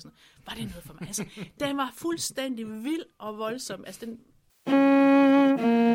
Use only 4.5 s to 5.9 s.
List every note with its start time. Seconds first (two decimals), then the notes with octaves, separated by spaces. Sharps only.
4.67 C#4
5.59 A#3